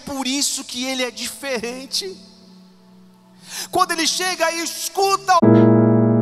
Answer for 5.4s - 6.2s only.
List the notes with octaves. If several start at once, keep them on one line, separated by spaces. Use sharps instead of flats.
A#2 G#3 E4 A#4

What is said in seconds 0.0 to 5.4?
por isso que ele é diferente. Quando ele chega e escuta